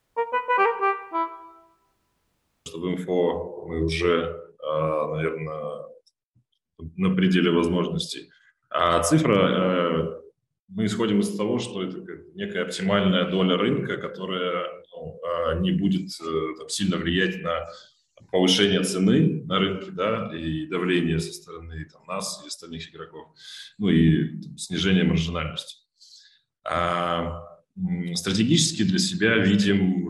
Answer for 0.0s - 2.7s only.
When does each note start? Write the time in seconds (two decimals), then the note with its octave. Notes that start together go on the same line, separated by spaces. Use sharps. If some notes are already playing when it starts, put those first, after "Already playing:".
0.17 A#4
0.33 B4
0.49 B4
0.58 G4
0.65 A#4
0.81 G4
1.13 E4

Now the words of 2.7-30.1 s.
что в инфо мы уже, наверное, на пределе возможностей. А цифра, э, мы исходим из того, что это некая оптимальная доля рынка, которая ну, а, не будет э, там, сильно влиять на повышение цены на рынке, да, и давление со стороны там, нас и остальных игроков, ну и там, снижение маржинальности. А, стратегически для себя видим